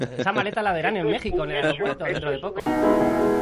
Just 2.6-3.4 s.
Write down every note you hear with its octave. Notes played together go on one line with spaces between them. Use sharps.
B2 D#4
G#3 B3 E4
B2 G#4
G#3 B3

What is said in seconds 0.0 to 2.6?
Esa maleta la verán en México, en el aeropuerto, dentro de poco.